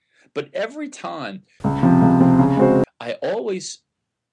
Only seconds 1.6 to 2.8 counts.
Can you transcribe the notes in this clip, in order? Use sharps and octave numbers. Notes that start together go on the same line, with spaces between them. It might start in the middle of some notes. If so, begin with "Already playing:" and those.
C#2
C3 F3 C4
C#2
C3 F3 C4
C#3
G#3 C4 F#4 C5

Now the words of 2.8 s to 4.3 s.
I always